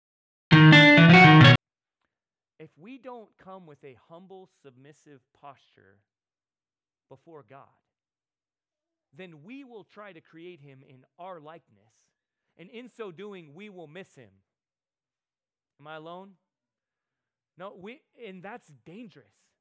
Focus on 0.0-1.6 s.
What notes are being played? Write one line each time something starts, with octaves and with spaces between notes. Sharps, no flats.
D#3
D4
E3
F3 F#4
D#3
B2 C#5